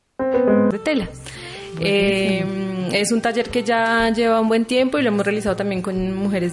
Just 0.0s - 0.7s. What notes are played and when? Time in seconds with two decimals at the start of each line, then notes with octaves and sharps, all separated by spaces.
0.19 C4
0.34 B3
0.47 G#3